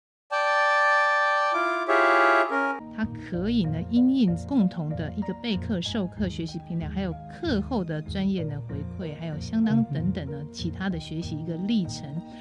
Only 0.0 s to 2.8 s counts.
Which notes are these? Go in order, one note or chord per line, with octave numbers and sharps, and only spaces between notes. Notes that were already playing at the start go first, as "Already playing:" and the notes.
D5 G5 A5
E4 F4 D6
E4 F4 G4 G#4 C#5 E5
C#4 A#4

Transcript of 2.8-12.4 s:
他可以呢因应共同的一个备课、授课、学习评量，还有课后的专业呢回馈，还有相当等等呢其他的学习一个历程，